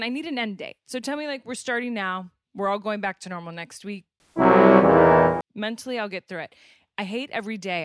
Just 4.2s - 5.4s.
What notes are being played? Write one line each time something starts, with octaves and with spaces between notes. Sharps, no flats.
C2 F#3 E4
E2 A#2 D#3 E3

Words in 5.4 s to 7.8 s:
Mentally, I'll get through it. I hate every day.